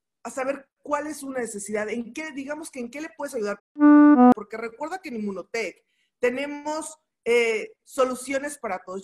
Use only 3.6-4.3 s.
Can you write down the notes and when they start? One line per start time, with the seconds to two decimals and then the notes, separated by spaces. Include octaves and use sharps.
3.78 D4
4.16 B3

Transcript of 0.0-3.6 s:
a saber cuál es su necesidad, en qué, digamos que en qué le puedes ayudar,